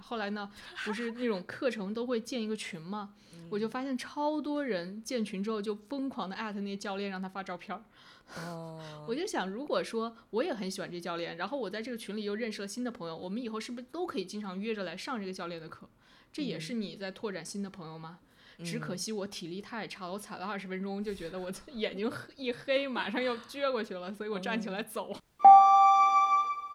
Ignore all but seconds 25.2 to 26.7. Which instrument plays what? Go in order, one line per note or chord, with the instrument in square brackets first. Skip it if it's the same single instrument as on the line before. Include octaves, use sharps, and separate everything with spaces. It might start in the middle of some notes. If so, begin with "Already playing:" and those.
[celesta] G5 [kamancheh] D6